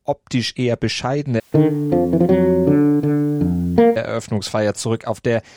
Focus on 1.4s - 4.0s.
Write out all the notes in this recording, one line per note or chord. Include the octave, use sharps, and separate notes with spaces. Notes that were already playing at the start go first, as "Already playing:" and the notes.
D3 D#3
F2 F3
E3
F3
F2 F#3
D3
D3
F2
A#3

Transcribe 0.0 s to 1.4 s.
optisch eher bescheidene